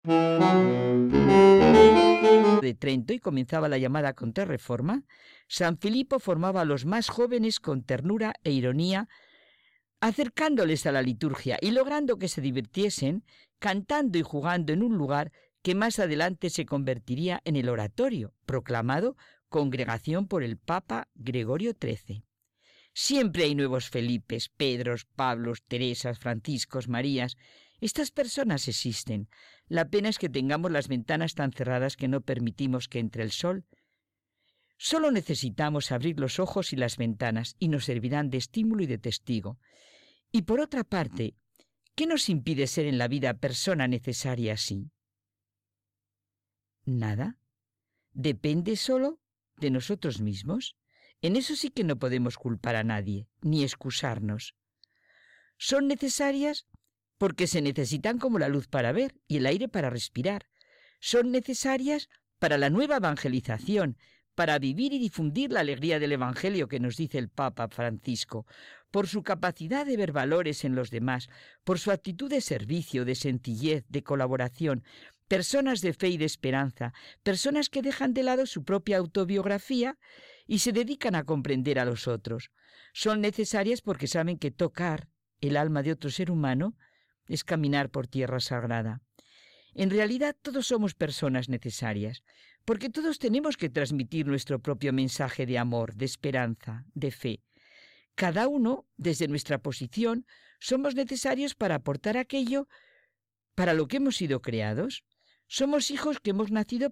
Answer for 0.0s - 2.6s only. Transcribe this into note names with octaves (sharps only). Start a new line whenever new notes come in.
E3
F#3
B2
C#2
G3
D#2
A3
F4
A3
G#3